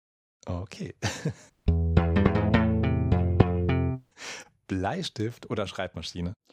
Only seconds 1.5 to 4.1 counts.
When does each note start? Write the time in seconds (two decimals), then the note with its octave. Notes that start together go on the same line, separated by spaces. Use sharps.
1.68 E2
1.97 E2
2.16 G2 G3
2.25 E2
2.35 G#2 G#3
2.54 E2 A2 A3
2.83 C3
3.11 F2
3.40 F2
3.69 C3